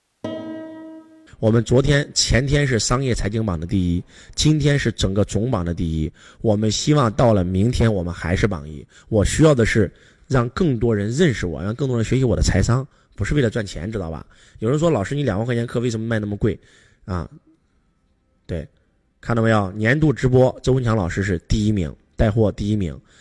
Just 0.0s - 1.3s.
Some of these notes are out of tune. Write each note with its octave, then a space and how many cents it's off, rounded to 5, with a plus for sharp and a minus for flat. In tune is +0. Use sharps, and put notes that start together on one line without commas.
D#4 +45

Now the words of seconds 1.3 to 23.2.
我们昨天、前天是商业财经榜的第一，今天是整个总榜的第一。我们希望到了明天，我们还是榜一。我需要的是让更多人认识我，让更多人学习我的财商，不是为了赚钱，知道吧？有人说，老师，你两万块钱课为什么卖那么贵？啊，对。看到没有？年度直播，周文强老师是第一名，带货第一名，